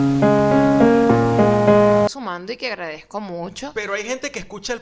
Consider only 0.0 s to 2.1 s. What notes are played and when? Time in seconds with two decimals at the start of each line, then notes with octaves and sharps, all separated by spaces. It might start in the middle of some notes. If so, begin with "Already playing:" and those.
Already playing: C#3
0.22 G#3
0.51 C#4
0.80 A#3
1.10 A#2
1.38 G#3
1.67 G#3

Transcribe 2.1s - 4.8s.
sumando y que agradezco mucho. Pero hay gente que escucha el